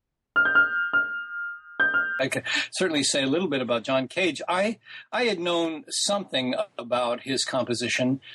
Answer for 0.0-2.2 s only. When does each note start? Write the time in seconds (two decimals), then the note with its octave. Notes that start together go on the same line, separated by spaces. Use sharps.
0.36 F6
0.45 G6
0.55 F6
0.93 F6
1.80 G6
1.94 F6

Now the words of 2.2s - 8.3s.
I can certainly say a little bit about John Cage. I I had known something about his composition.